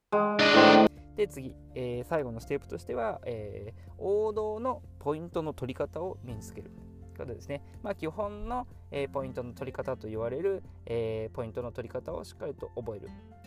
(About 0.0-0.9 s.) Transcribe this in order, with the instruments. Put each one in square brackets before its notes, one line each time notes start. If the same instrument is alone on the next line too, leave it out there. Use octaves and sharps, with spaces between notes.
[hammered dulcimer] G#3
[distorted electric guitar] D4 D#5
[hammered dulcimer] A2 D#3 C5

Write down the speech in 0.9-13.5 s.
で次、えー、最後のステップとしては、え、王道のポイントの取り方を身につける。ことですね。まあ、基本の、え、ポイントの取り方と言われる、え、ポイントの取り方をしっかりと覚える。